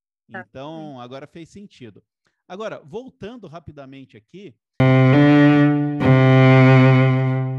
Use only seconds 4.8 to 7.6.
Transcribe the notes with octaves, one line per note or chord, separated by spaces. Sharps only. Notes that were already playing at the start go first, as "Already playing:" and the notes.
Already playing: C3
D3
C3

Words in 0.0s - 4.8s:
Tá. Então, agora fez sentido. Agora, voltando rapidamente aqui,